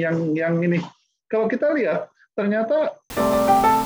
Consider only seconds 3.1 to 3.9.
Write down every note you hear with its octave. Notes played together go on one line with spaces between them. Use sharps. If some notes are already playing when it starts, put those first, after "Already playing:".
C2 C3 A3 C4 D5
D5
G4 G5
A4 A5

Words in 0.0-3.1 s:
yang yang ini? Kalau kita lihat, ternyata